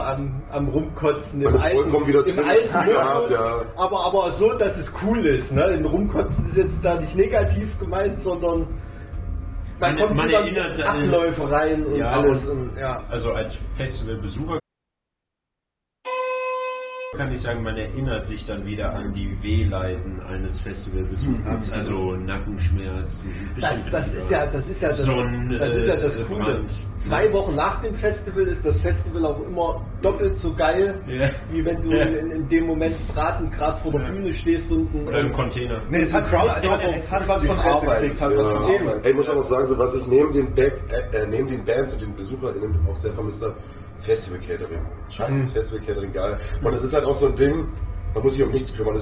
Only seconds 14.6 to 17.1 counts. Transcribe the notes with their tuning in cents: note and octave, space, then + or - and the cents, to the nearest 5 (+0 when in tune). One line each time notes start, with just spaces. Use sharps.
C5 -40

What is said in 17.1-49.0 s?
kann ich sagen, man erinnert sich dann wieder an die Wehleiden eines Festivalbesuchers. also Nackenschmerzen. Das, das ist ja, das ist ja das, das ist ja das Coole. Brand. Zwei Wochen nach dem Festival ist das Festival auch immer doppelt so geil, Ja. wie wenn du Ja. in, in dem Moment ratend gerade vor der Bühne stehst und ein, Oder im Container. Nee, es hat, Crowdsurfer es hat was die von Arbeit. kriegt. Es hat was von Ja. Arbeit. Ey, ich muss auch noch sagen, so was ich neben den, Back, äh, äh, neben den Bands und den BesucherInnen auch sehr vermisst habe, Festival Catering. Scheiße, Mhm. Festival Catering geil. Und es ist halt auch so ein Ding, man muss sich um nichts kümmern, es